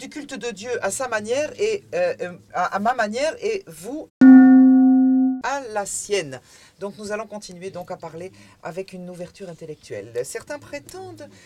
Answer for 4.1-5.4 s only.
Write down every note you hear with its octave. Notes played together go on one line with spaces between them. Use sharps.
C4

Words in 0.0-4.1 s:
du culte de Dieu à sa manière et euh, euh, à, ma manière et vous